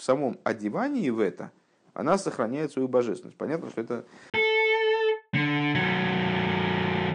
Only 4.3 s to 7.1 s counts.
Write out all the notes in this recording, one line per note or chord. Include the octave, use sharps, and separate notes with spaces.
A4
D3
D#3 F#3